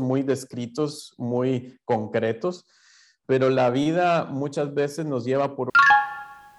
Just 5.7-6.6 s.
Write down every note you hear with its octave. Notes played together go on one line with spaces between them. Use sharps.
G#5 C#6 F6 G#6 A6